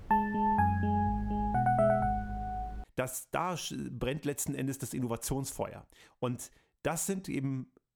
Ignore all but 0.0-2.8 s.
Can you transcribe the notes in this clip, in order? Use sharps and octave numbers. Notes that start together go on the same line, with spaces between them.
G#3 A5
G#3
F#2 G#5
G#3
G#1
G#3
B2 F#5
F#5
G#3 E5
F#5
G#1 F#5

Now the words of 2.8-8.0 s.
Das, da brennt letzten Endes das Innovationsfeuer. Und das sind eben